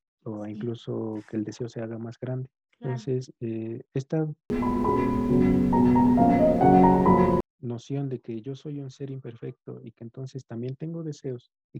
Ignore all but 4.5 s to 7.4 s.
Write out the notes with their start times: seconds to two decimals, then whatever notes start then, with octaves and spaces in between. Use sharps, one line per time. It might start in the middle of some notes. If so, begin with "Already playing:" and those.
Already playing: A#2 G#3 B3
4.62 B5
4.84 B2 G#3 C#4 B5
5.29 F#2 C#3 F#3 B3
5.73 B2 G#3 B3 A#5
5.95 A#5
6.17 A#2 F3 A#3 C#4 F5
6.39 D#5
6.61 C#3 F#3 C#4 F#5
6.83 A#5
7.06 F#2 F3 A#3 C#4 B5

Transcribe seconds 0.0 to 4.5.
o a incluso que el deseo se haga más grande. Claro. Entonces, eh, esta